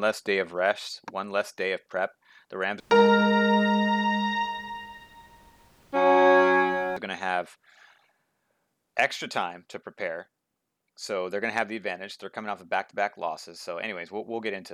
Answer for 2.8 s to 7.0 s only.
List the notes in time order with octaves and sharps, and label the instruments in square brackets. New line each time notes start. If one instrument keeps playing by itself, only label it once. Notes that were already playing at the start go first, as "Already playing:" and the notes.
[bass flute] G#3 [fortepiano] A#4 [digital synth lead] A#5
[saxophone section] F#3 C#4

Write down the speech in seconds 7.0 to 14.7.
are going to have extra time to prepare, so they're going to have the advantage. They're coming off of back-to-back losses. So, anyways, we'll, we'll get into